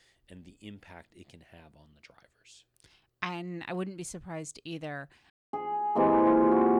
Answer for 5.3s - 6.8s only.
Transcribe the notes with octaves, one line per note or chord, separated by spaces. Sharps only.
G#4
C3 E3 G#3 A#3
F4
F#4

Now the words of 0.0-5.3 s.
and the impact it can have on the drivers. and I wouldn't be surprised either.